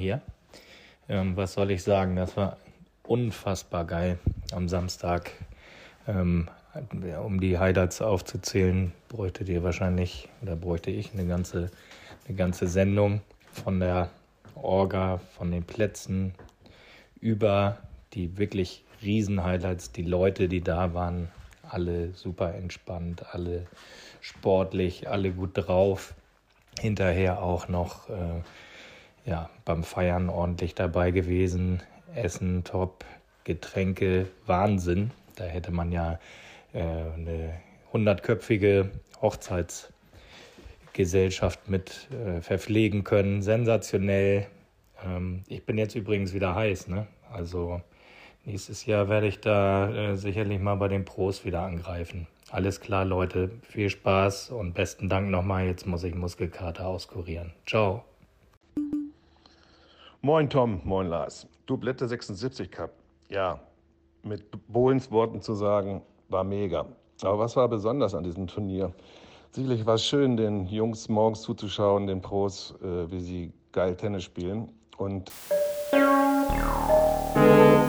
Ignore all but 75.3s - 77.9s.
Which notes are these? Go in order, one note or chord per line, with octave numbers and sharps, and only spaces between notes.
D5
C#4 C#5 D5 F#5
D#1
D#5
D3 G#3 B3 A4